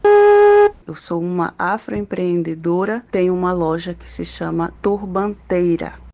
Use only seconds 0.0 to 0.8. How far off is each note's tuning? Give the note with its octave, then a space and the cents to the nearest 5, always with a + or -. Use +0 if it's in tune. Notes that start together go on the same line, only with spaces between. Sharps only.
G#4 -15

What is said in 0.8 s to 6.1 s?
Eu sou uma afroempreendedora. Tenho uma loja que se chama Turbanteira.